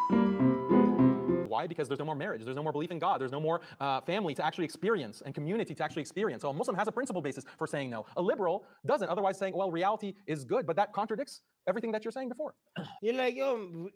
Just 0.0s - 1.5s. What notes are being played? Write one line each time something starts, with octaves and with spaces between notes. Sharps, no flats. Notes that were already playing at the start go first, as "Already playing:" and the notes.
Already playing: B5
G3 A#3
C3
F3 G#3 B3
C3
F3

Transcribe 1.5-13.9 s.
Why? Because there's no more marriage. There's no more belief in God. There's no more uh, family to actually experience and community to actually experience. So a Muslim has a principled basis for saying no. A liberal doesn't, otherwise saying, well, reality is good, but that contradicts everything that you're saying before. You're like, yo,